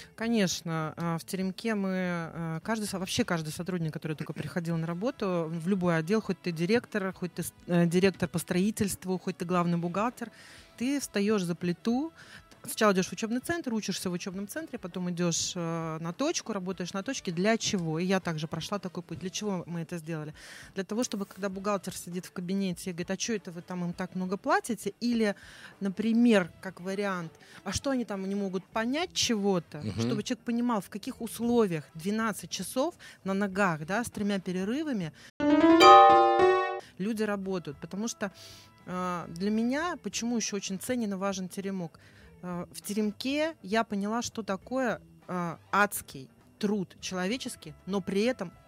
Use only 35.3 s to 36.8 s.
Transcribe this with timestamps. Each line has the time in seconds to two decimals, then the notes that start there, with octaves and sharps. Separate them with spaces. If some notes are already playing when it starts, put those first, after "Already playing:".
35.40 D4
35.50 D#4
35.60 E4
35.70 F4
35.80 F#4 A#4 D5 G5 C6 D#6
36.10 F4
36.39 F#4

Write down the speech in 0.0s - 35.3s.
Конечно. В теремке мы, каждый, вообще каждый сотрудник, который только приходил на работу, в любой отдел, хоть ты директор, хоть ты э, директор по строительству, хоть ты главный бухгалтер, ты встаешь за плиту, сначала идешь в учебный центр, учишься в учебном центре, потом идешь э, на точку, работаешь на точке. Для чего? И я также прошла такой путь. Для чего мы это сделали? Для того, чтобы когда бухгалтер сидит в кабинете и говорит, а что это вы там им так много платите? Или, например, как вариант, а что они там не могут понять чего-то, угу. чтобы человек понимал, в каких условиях 12 часов на ногах, да, с тремя перерывами